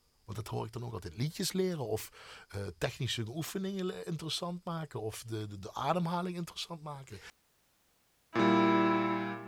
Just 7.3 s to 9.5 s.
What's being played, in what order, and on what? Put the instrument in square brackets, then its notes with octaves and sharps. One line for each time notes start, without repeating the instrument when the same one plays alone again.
[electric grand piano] A#2 G3 [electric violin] E4